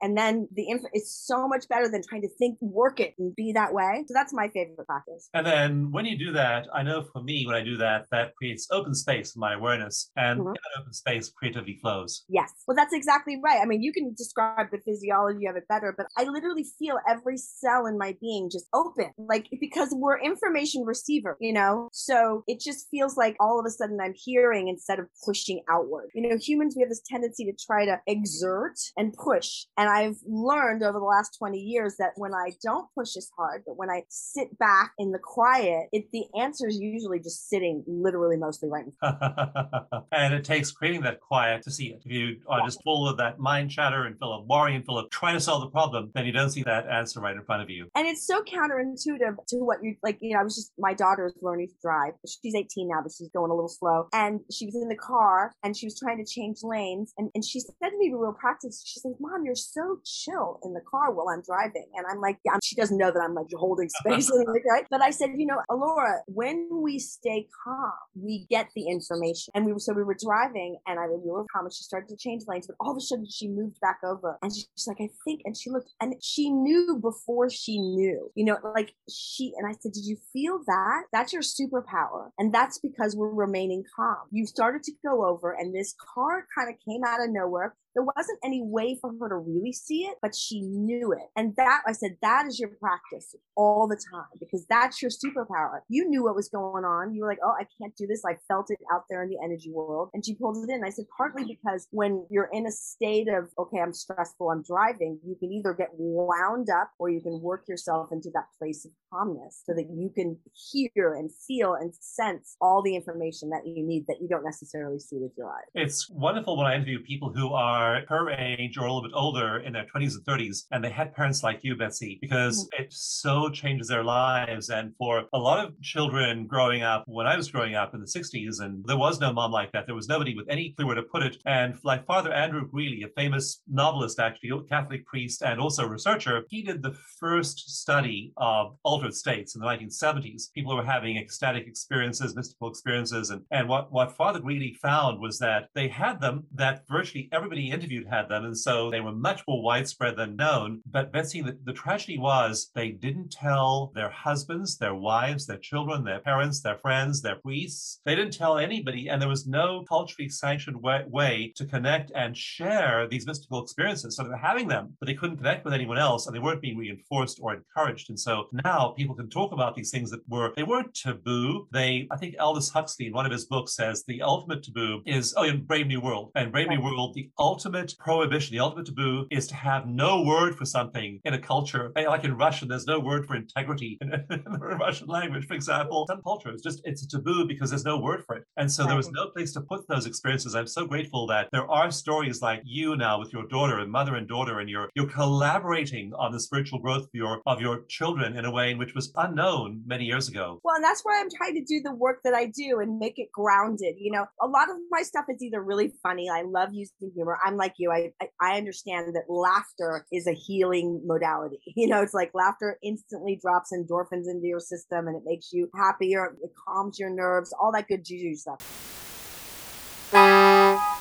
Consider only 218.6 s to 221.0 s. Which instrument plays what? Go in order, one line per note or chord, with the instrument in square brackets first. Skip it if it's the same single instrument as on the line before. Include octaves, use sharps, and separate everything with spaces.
[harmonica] G3 [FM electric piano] G#5 B5 D#6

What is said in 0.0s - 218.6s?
And then the info is so much better than trying to think, work it and be that way. So that's my favorite practice. And then when you do that, I know for me, when I do that, that creates open space for my awareness and mm-hmm. open space, creatively flows. Yes. Well, that's exactly right right. I mean, you can describe the physiology of it better, but I literally feel every cell in my being just open, like because we're information receiver, you know? So it just feels like all of a sudden I'm hearing instead of pushing outward. You know, humans, we have this tendency to try to exert and push. And I've learned over the last 20 years that when I don't push as hard, but when I sit back in the quiet, it the answer is usually just sitting literally mostly right in front. and it takes creating that quiet to see it. If you are yeah. just full of that mind chatter and full of worry and of trying to solve the problem, then you don't see that answer right in front of you. And it's so counterintuitive to what you like. You know, I was just my daughter is learning to drive. She's 18 now, but she's going a little slow. And she was in the car and she was trying to change lanes. And, and she said to me, we were practicing. She's like, Mom, you're so chill in the car while I'm driving. And I'm like, yeah, she doesn't know that I'm like holding space, right? But I said, you know, Alora, when we stay calm, we get the information. And we were so we were driving, and I we were calm, and she started to change lanes, but all of a sudden she moved back over and she's like, I think, and she looked and she knew before she knew, you know, like she, and I said, Did you feel that? That's your superpower. And that's because we're remaining calm. You started to go over and this car kind of came out of nowhere there wasn't any way for her to really see it, but she knew it. And that, I said, that is your practice all the time because that's your superpower. You knew what was going on. You were like, oh, I can't do this. I felt it out there in the energy world. And she pulled it in. I said, partly because when you're in a state of, okay, I'm stressful, I'm driving, you can either get wound up or you can work yourself into that place of calmness so that you can hear and feel and sense all the information that you need that you don't necessarily see with your eyes. It's wonderful when I interview people who are are her age or a little bit older in their 20s and 30s, and they had parents like you, Betsy, because mm-hmm. it so changes their lives. And for a lot of children growing up, when I was growing up in the 60s, and there was no mom like that, there was nobody with any clue where to put it. And like Father Andrew Greeley, a famous novelist, actually, Catholic priest, and also researcher, he did the first study of altered states in the 1970s. People were having ecstatic experiences, mystical experiences. And, and what, what Father Greeley found was that they had them, that virtually everybody interviewed had them. And so they were much more widespread than known. But Betsy, the, the tragedy was they didn't tell their husbands, their wives, their children, their parents, their friends, their priests. They didn't tell anybody. And there was no culturally sanctioned way, way to connect and share these mystical experiences. So they were having them, but they couldn't connect with anyone else and they weren't being reinforced or encouraged. And so now people can talk about these things that were, they weren't taboo. They, I think Aldous Huxley in one of his books says the ultimate taboo is, oh, in Brave New World. And Brave New World, the ultimate prohibition, the ultimate taboo is to have no word for something in a culture. Eh, like in Russian, there's no word for integrity in, the Russian language, for example. Some culture is just, it's a taboo because there's no word for it. And so there was no place to put those experiences. I'm so grateful that there are stories like you now with your daughter and mother and daughter, and you're, you're collaborating on the spiritual growth of your, of your children in a way in which was unknown many years ago. Well, and that's why I'm trying to do the work that I do and make it grounded. You know, a lot of my stuff is either really funny. I love using humor. I'm like you. I, I, understand that laughter is a healing modality. You know, it's like laughter instantly drops endorphins into your system and it makes you happier. It calms your nerves, all that good juju stuff.